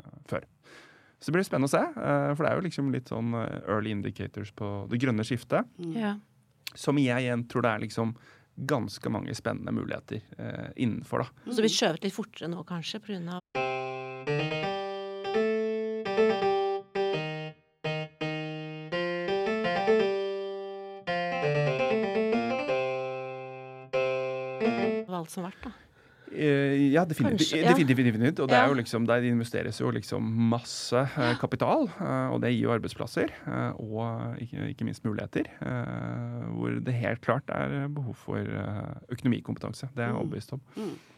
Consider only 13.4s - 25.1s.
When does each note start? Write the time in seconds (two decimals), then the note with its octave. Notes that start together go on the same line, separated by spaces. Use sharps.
13.55 C3 C4
14.27 D3 D4
14.39 D#3 D#4
14.51 D#3 D#4
14.63 G3 G4
15.24 G4
15.34 A3 A4
16.06 G3 G4
16.17 A3 A4
16.29 G3 G4
16.42 G3 G4
16.95 G3 G4
17.13 D#3 D#4
17.85 D#3 D#4
18.21 D#3 D#4
18.92 F3 F4
19.28 G3 G4
19.46 A3 A4
19.64 F3 F4
19.75 G3 G4
19.87 A3 A4
19.99 G3 G4
21.07 F3 F4
21.32 C4
21.42 D3 D4
21.55 D3 D4
21.66 C3 C4
21.79 C3 C4
21.91 A3
22.03 G3
22.15 A3
22.33 A#2 A#3
22.50 C4
22.59 D4
22.68 C3 C4
23.93 C3 C4
24.61 A3
24.65 A#2 A#3
24.78 G3
24.83 A3